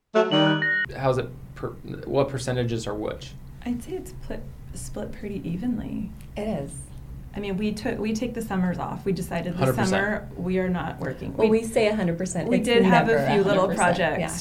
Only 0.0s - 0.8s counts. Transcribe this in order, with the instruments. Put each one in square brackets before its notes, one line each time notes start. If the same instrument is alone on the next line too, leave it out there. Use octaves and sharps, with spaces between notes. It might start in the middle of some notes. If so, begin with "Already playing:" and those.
[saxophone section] F#3 A3 [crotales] F#6
[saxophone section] D#3 G3 [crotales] F#7
[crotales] F#6
A#6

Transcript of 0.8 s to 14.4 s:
How is it? Per, what percentages are which? I'd say it's split split pretty evenly. It is. I mean, we took we take the summers off. We decided this 100%. summer we are not working. Well, we, say 100%. we did have a few little 100%, projects yeah.